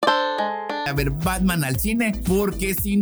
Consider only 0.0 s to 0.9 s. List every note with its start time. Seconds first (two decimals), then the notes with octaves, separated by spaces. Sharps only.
0.03 D5
0.07 D4 A4 C5
0.38 G#3
0.69 D4